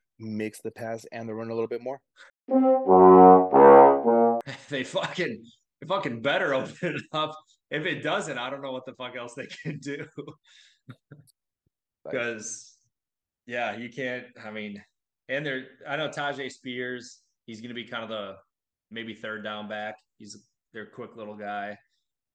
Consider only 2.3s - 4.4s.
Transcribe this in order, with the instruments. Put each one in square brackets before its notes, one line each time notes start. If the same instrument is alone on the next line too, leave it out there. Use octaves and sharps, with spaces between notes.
[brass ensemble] C4
F#2
C#2
A#2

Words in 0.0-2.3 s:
mix the pass and the run a little bit more?